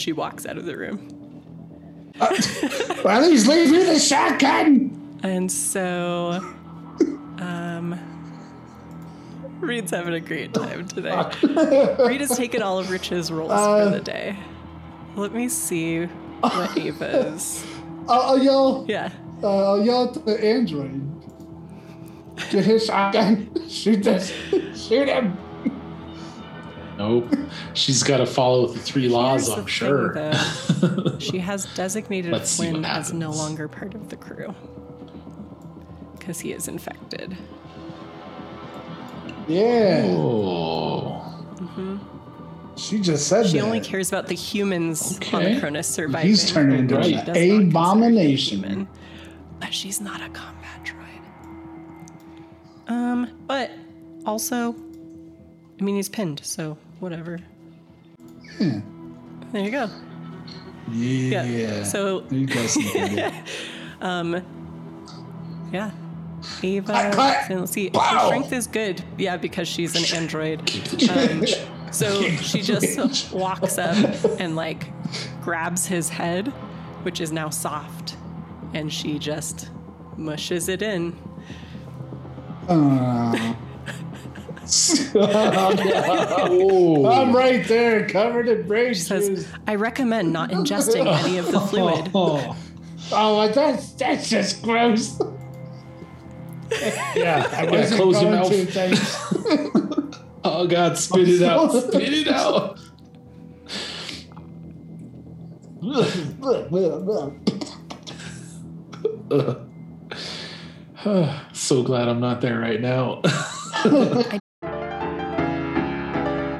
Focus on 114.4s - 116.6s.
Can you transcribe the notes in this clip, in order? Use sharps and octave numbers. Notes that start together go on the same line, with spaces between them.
D2 D3 F3 E5
D5
F5
G5
E2 D3 F3 A5
G5
E5
E2 C#3 E3 F5
C#2 C#3 F3
C#2 C#3 E3 E5
D5
D5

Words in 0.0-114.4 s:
she walks out of the room. Well, at least leave me the shotgun. And so um Reed's having a great time today. Reed has taken all of Rich's rolls for the day. Let me see what Ava's. I'll, I'll yell. Yeah. Uh, I'll yell at the android. Get his shotgun. Shoot this. Shoot him. Nope. She's got to follow the three laws, Here's the I'm thing, sure. though. She has designated Let's Flynn as no longer part of the crew because he is infected. Yeah. oh. She just said She that. only cares about the humans on the Cronus surviving. He's turning into Right. An does not consider her abomination. human. But she's not a combat droid. Um, but also, I mean, he's pinned, so whatever. Yeah. There you go. Yeah. Yeah. So you guys can get. Yeah. Ava, Cut, cut. so let's see. Her strength is good. Yeah, because she's an android. Keep the change. So she just walks up and like grabs his head, which is now soft, and she just mushes it in. Uh, oh. I'm right there, covered in brain She says. I recommend not ingesting any of the fluid. Oh. Oh, that's that's just gross. Yeah, I wasn't close your mouth. oh, God, spit it out. Spit it out. So glad I'm not there right now. I